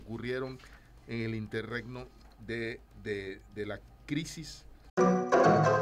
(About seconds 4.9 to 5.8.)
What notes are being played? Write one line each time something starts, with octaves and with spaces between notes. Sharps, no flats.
F#3 B3 D6
C4 E4 F4 G4 B4 C#5
A2 D#3 G#3 A4 F#5 C#6
G#4 C5 E5 A5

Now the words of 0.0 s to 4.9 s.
ocurrieron en el interregno de, de- de la crisis